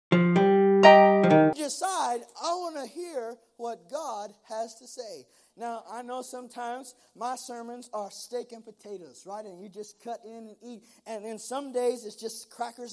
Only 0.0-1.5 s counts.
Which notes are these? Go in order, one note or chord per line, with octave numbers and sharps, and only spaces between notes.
F3
G3
G4 D#5 G5 A#5
F3
D#3